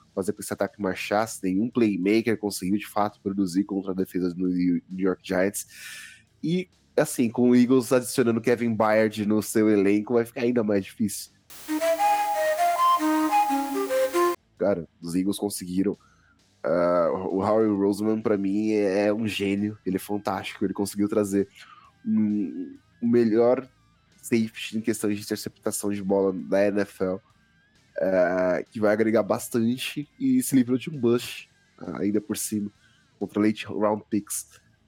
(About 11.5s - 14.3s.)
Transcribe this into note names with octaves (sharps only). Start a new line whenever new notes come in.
D#4
E5
G#5
D#5
F5
C6
D#4
G#5
C#4
G4
C5
F4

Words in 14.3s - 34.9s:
Cara, os Eagles conseguiram Uh, o Harry Roseman, para mim, é um gênio. Ele é fantástico. Ele conseguiu trazer um, um melhor safety em questão de interceptação de bola da NFL, uh, que vai agregar bastante e se livrou de um bust uh, ainda por cima contra late round picks.